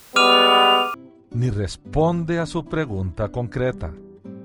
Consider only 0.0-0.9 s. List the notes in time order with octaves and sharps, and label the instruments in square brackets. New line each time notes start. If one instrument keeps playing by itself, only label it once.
[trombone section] G3 G#3 B3 [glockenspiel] D6 F6 D#7 [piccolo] F7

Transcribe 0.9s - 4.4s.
ni responde a su pregunta concreta.